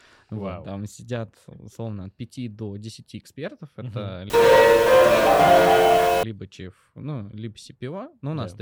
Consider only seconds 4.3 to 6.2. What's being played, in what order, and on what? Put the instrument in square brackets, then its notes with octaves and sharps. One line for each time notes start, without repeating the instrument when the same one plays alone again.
[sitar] A2 [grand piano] A#4
[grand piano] C5
A#4
[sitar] A#2 [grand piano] C5
[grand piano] D5
[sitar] A2
[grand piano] E5
[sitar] G2 [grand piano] G5
[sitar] F2 [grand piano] F5
[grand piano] E5
G5
F5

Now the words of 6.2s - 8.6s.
либо чеф, ну, либо CPO, ну, у нас да.